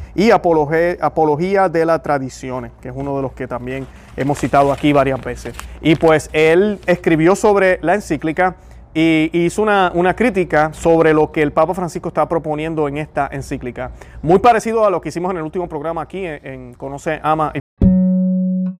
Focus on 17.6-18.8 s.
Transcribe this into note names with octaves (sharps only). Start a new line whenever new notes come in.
F#3